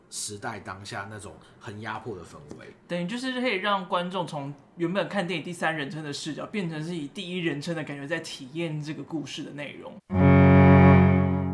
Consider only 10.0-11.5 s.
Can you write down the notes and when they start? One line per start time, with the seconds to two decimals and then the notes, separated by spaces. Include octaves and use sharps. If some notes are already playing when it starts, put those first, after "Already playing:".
10.12 F#2 C#3